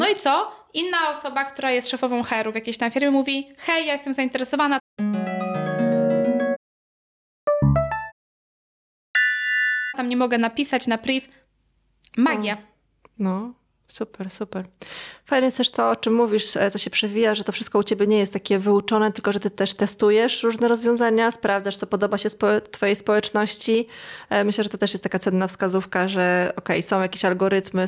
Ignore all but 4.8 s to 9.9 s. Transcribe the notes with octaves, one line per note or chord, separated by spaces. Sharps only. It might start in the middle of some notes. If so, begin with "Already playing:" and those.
G#3
F#3
E5
D#6
D#3
C#5
A#3
A#4
E4
B3
C#5
D5
C#2
E5
A5
F#6 A6 B6 F7